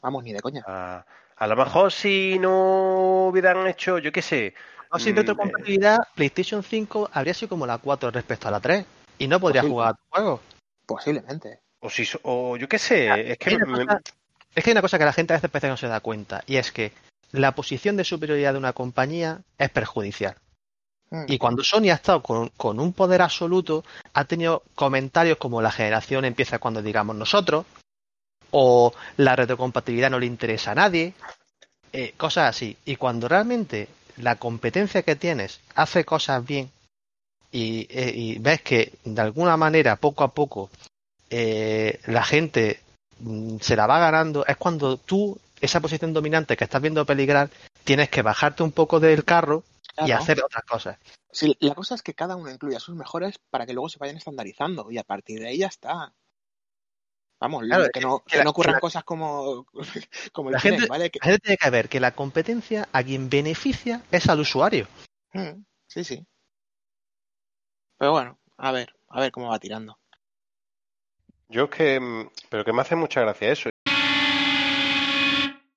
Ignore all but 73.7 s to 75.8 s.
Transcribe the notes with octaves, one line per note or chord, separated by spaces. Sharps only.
C#4 D4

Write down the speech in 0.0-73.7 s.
Vamos, ni de coña. A, a lo mejor si no hubieran hecho, yo qué sé, No, sin Mm, retrocompatibilidad, PlayStation 5 habría sido como la 4 respecto a la 3. Y no podría Posible. jugar a tu juego. Posiblemente. o si, so- o yo qué sé, es que Hay una me- cosa- Es que hay una cosa que la gente a veces parece que no se da cuenta, y es que la posición de superioridad de una compañía es perjudicial. Mm. Y cuando Sony ha estado con, un poder absoluto, ha tenido comentarios como la generación empieza cuando digamos nosotros, o la retrocompatibilidad no le interesa a nadie, eh, cosas así. Y cuando realmente la competencia que tienes hace cosas bien y, eh, ves que de alguna manera, poco a poco, eh, la gente mm, se la va ganando, es cuando tú, esa posición dominante que estás viendo peligrar, tienes que bajarte un poco del carro y hacer otras cosas. Sí, la cosa es que cada uno incluya sus mejores para que luego se vayan estandarizando y a partir de ahí ya está. Vamos, Claro, que no, que que la- no ocurran que la- cosas como, como el La gente- ¿vale? Que- La gente tiene que ver que la competencia a quien beneficia es al usuario. Mm, sí, sí. Pero bueno, a ver, a ver cómo va tirando. Yo es que, mm, pero que me hace mucha gracia eso.